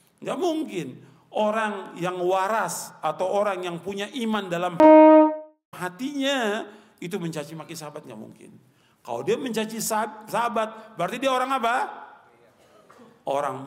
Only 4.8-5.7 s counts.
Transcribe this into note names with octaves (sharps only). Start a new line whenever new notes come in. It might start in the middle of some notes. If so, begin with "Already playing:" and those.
Already playing: D#4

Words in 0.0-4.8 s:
Enggak mungkin orang yang waras atau orang yang punya iman dalam